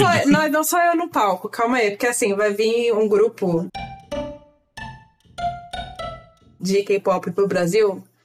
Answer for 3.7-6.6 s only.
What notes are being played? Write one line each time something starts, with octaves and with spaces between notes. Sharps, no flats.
G5
D4
A5
F5
F#5
E5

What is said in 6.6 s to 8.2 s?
de K-pop pro Brasil.